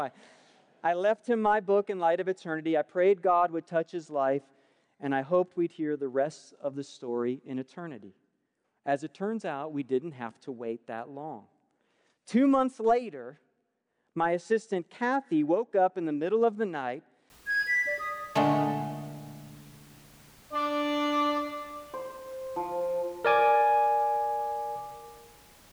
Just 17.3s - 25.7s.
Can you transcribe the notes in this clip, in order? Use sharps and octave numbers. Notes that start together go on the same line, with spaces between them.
G#6
B6
D5
D#6
A#2 D3 G#3 A3
D4 D5
C5
F3
A#4 D5 G#5 D6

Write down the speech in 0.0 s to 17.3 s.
I, I left him my book, In Light of Eternity. I prayed God would touch his life, and I hoped we'd hear the rest of the story in eternity. As it turns out, we didn't have to wait that long. Two months later, my assistant Kathy woke up in the middle of the night